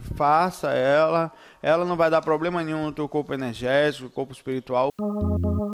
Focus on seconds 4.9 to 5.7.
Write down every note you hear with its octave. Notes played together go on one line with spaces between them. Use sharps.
G#3
F2
G#3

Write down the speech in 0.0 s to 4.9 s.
Faça ela. Ela não vai dar problema nenhum no teu corpo energético, corpo espiritual.